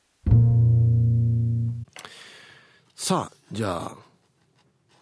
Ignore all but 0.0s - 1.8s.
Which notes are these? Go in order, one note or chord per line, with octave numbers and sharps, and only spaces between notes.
F2 A#2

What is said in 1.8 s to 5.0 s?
さあ、じゃあ。